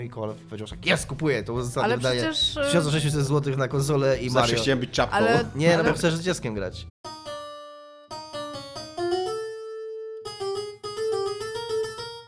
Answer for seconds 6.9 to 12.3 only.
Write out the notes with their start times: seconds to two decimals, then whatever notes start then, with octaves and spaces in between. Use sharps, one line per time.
7.05 D#4
7.26 D4
8.11 D#4
8.33 D4
8.54 C#4
8.76 D#4
8.98 F4
9.11 F#4
9.26 A4
10.25 G#4
10.40 G4
10.55 G#4
10.84 G#4
10.97 A4
11.12 G4
11.26 G#4
11.41 A4
11.55 A#4
11.69 A4
11.83 A4
11.98 A#4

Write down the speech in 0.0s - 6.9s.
i Kowal powiedział, że tak, jest, kupuję, to Ale wydanie. przecież, e, 1600 zł na konsolę i Zawsze Mario. chciałem być czapką. Ale- Nie, no bo Ale- chcesz z dzieckiem grać.